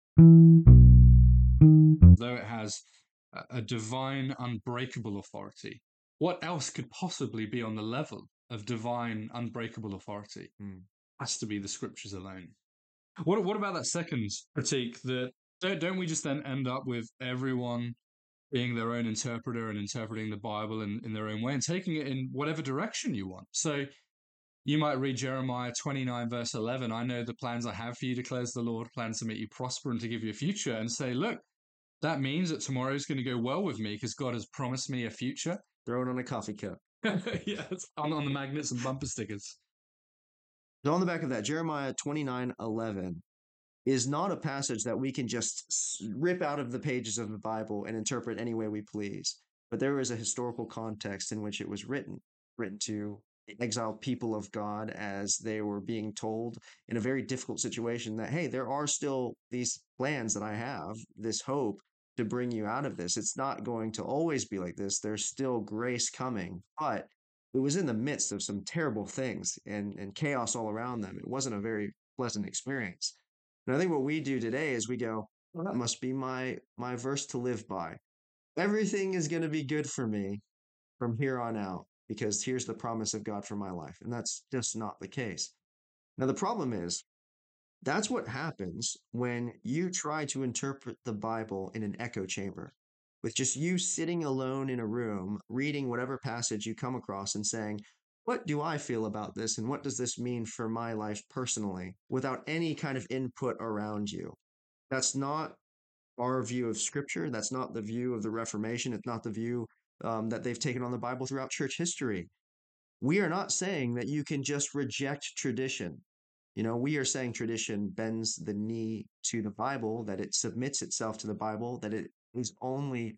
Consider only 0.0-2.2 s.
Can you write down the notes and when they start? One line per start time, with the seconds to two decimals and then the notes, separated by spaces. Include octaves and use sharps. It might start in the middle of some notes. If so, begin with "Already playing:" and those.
0.18 E3
0.67 B1
1.61 D#3
2.02 F2